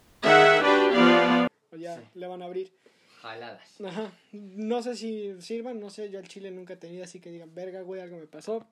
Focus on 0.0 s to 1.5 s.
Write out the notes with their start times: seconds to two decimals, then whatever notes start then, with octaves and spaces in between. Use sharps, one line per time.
0.24 D#3 G#4 E5 F#5
0.62 D4 F#4 G4 B4 D5
0.94 F3 B3 D5 F5